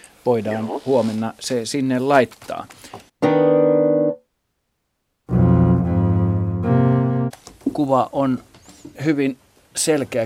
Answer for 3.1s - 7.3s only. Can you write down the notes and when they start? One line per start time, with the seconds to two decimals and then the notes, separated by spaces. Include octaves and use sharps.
3.22 D#3 B3 D4
5.29 B1 F2
5.83 F2 G#2
6.63 C3 A#3